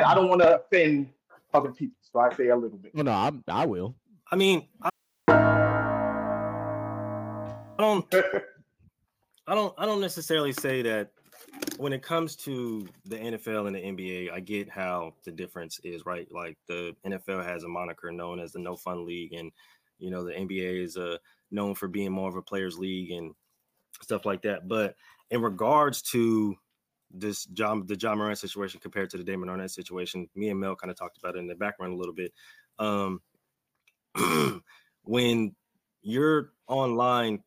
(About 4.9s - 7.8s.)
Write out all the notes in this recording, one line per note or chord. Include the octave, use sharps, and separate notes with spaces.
A1 D#4 E5 F6